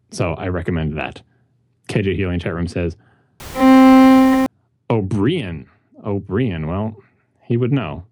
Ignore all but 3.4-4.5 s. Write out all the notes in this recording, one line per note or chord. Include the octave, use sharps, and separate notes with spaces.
C4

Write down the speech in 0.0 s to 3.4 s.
so I recommend that. KJ Healy in chat room says,